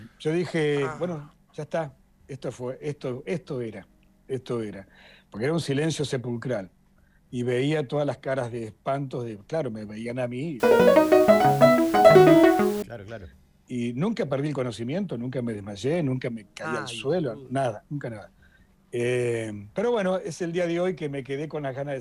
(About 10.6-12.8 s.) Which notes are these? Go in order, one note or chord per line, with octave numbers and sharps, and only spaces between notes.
A#3 B4
A#4
F#3 B4
C#5
D#4 D#5
F#4 D#5
G#3 E5
F#5
C#3
B3 E5
E4
G#3 F#5
E5
D#3 F#4
D#4 E4
F#4
G#3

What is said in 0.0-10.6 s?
yo dije, ah. bueno, ya está, esto fue, esto, esto era, esto era, porque era un silencio sepulcral. Y veía todas las caras de espantos, de, claro, me veían a mí.